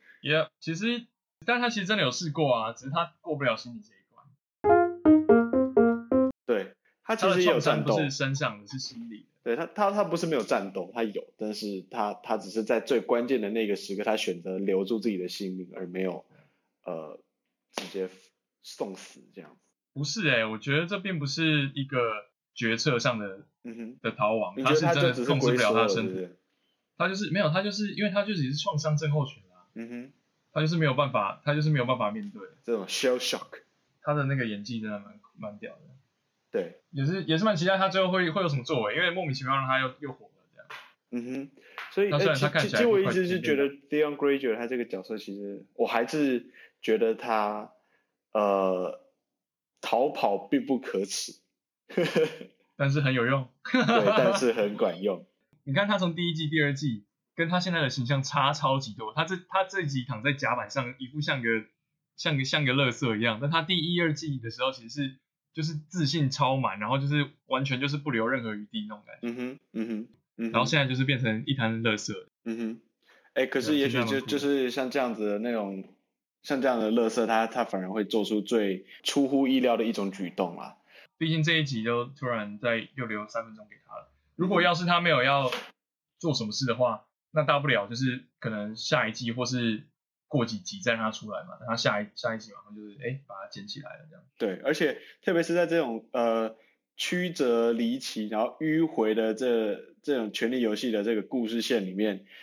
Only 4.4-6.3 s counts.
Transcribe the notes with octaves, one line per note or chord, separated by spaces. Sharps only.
G#4
F4
D#4
A#3
C4
A#3
C4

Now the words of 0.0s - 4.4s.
Yeah，其实。但他其实真的有试过啊，只是他过不了心理这一关。